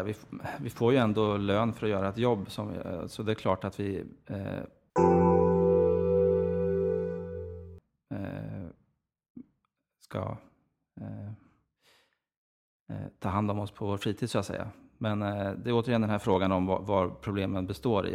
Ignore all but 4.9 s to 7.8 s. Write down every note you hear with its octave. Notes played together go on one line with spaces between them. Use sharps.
F2 F3 G4 A4 B4